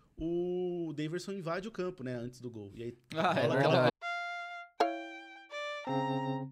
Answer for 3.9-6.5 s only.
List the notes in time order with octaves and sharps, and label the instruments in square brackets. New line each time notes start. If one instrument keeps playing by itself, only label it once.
[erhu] F5
[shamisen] E4 C#5 F5 [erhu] G5
[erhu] D5
[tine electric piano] C#3 C4 [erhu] A#5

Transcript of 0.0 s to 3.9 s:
o Daverson invade o campo, né, antes do gol. E aí Ah, é rola aquela é.